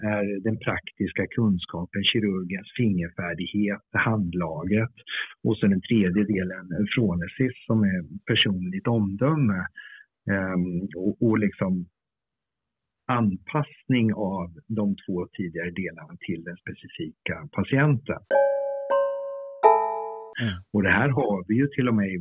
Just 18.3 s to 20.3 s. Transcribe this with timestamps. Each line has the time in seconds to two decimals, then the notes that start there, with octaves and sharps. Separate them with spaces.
18.31 C#5 D5 G#5
18.90 C#5 A#5 C6
19.63 A4 E5 G#5 A5 B5 E6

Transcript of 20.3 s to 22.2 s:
Mm. Och det här har vi ju till och med i